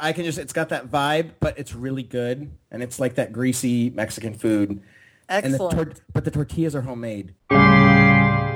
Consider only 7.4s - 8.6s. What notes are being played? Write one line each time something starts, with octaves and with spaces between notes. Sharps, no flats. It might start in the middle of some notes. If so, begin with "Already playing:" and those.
D2 A2 C#3 G3 G4 G#4 F5 C6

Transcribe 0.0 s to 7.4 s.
I can just it's got that vibe, but it's really good, and it's like that greasy Mexican food. And the Excellent. tor- but the tortillas are homemade.